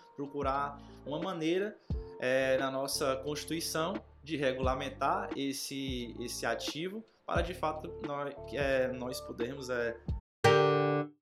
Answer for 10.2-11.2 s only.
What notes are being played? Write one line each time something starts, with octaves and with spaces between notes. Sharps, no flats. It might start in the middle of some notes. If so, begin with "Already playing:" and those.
D3 G4 A#4